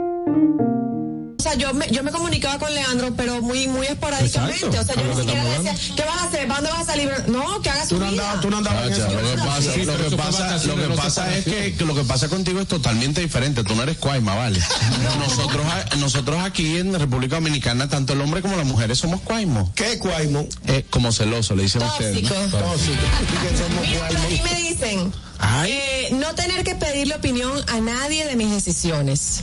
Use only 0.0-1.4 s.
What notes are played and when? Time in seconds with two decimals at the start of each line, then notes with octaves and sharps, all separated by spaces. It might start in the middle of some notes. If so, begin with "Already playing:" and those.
Already playing: F4
0.27 D#3 D4
0.34 D#4
0.42 D4
0.59 C3 A#3
0.92 D#3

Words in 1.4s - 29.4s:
sea, yo me, yo me comunicaba con Leandro, pero muy, muy esporádicamente. Exacto, O sea, yo ni siquiera le decía, ¿qué vas a hacer? ¿Para dónde vas a salir? No, que hagas no vida. andabas, tú no andabas en Chacha, eso. lo que pasa, Sí, lo pero que pasa, lo que pasa es que, que lo que pasa contigo es totalmente diferente. Tú no eres cuaima, ¿vale? Nosotros, nosotros aquí en República Dominicana, tanto el hombre como las mujeres somos cuaimos. ¿Qué cuaimo? Eh, como celoso, le dicen a ustedes. ¿no? Tóxico. Tóxico. Y Mira, pero cuaimos. ahí me dicen, Ay. eh, no tener que pedirle opinión a nadie de mis decisiones.